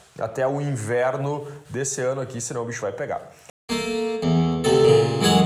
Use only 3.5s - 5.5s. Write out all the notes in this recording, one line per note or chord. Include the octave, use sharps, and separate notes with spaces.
A3 A#3
E2
D2 C3 A4
A#2 C#3
F#2 E3 G#3 C#5 F#5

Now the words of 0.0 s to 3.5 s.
até o inverno desse ano aqui, senão o bicho vai pegar.